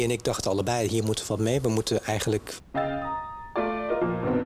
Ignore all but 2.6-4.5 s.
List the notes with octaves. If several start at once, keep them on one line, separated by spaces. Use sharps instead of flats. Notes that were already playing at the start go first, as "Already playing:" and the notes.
C#3 D#5 F5 G5 E6 A6
A#5 D#6
A3 F4 D5
F4 A#4 D#5
A#2 F3 A#3
G2 B2 D#3 B3 C4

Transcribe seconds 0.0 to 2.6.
en ik dachten allebei, hier moeten we wat mee. We moeten eigenlijk